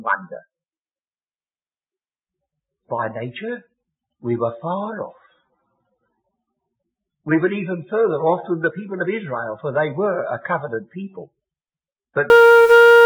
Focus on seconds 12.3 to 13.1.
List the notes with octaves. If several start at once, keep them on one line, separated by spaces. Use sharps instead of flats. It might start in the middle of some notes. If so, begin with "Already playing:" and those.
Already playing: A#4
A#4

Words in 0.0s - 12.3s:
wonder. By nature, we were far off. We were even further off than the people of Israel, for they were a covenant people. But